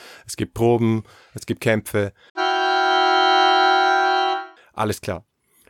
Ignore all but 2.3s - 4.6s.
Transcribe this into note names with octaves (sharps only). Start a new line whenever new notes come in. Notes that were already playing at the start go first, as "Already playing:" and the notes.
E4 F#4 G5 F6 G6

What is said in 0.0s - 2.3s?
es gibt Proben, es gibt Kämpfe,